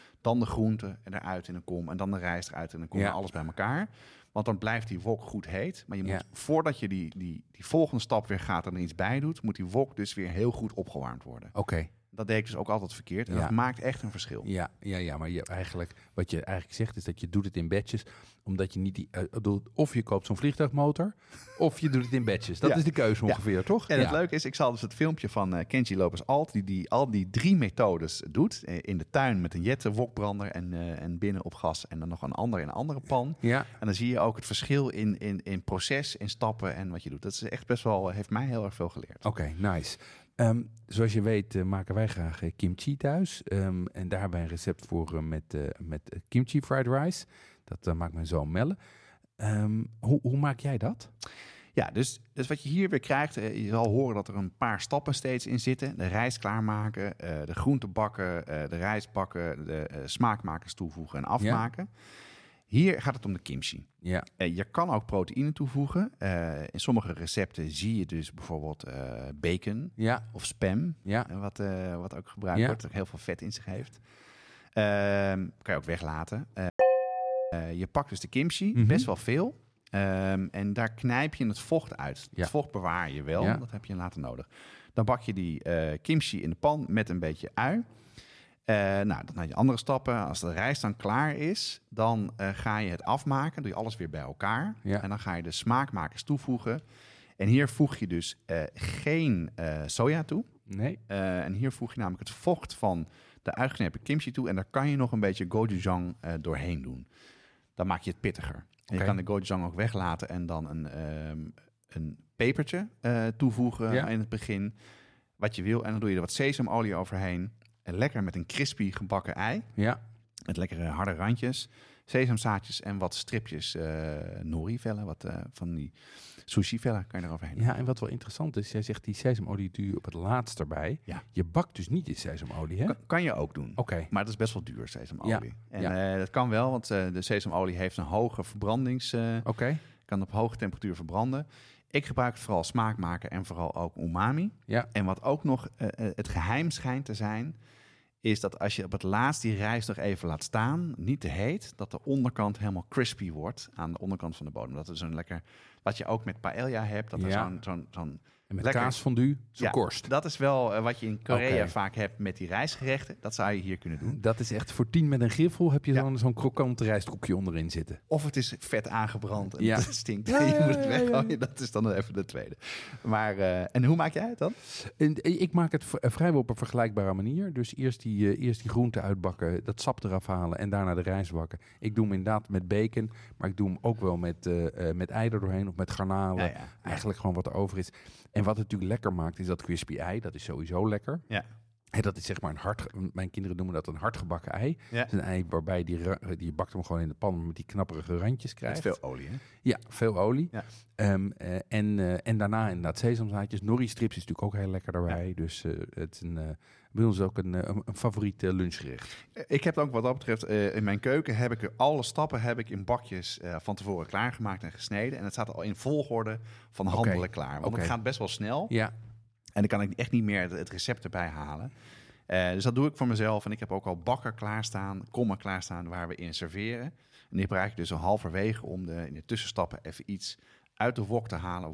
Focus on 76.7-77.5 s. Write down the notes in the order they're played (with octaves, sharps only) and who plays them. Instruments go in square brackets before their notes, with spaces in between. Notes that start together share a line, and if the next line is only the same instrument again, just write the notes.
[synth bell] C5 F#5